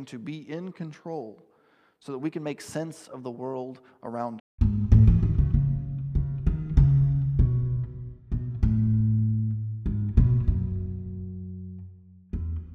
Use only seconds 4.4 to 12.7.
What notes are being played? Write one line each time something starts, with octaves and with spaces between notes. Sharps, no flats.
G#2
A2
E3
D#3
C#3
C#3
C#3
D#3
C#3
B2
B2
A2
G#2
B2
F#2
E2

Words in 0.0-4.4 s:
to be in control so that we can make sense of the world around